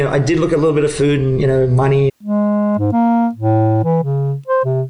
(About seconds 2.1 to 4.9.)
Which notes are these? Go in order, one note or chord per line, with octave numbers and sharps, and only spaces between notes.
G#3
G#2
A#3
A2
E3
C#3
C5
C3